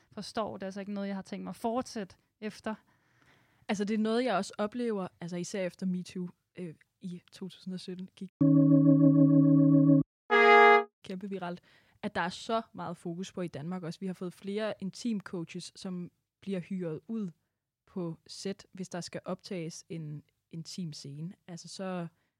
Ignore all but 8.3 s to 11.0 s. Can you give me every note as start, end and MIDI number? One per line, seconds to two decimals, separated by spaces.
8.41 10.01 51
8.41 10.01 61
10.32 10.78 58
10.32 10.78 68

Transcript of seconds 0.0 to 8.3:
forstår. Det er altså ikke noget, jeg har tænkt mig at fortsætte efter. Altså det er noget, jeg også oplever, altså især efter MeToo øh, i 2017, gik